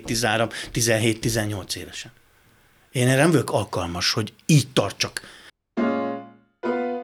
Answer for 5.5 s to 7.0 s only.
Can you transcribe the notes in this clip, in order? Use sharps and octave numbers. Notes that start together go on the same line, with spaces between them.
A#2 G#3 C#4 F4
B3 F4 B4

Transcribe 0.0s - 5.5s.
13, 17, 18 évesen. Én erre nem vagyok alkalmas, hogy így tartsak.